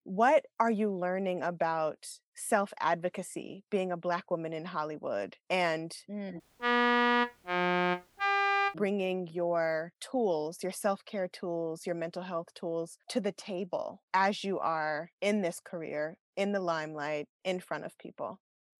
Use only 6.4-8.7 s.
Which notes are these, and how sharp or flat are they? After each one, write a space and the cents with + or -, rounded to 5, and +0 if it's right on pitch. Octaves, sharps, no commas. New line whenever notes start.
B3 -40
F3 +40
G4 +30